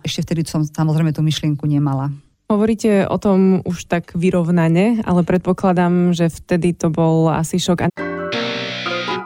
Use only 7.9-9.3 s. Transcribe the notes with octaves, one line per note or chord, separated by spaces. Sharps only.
F2 D4 F4 G4 D5 C#6 G6 B6
D5 E6 F#6
B1 C3 A#3
F4 C5 D#6 F6 D7
F4 F#4 G#4 B5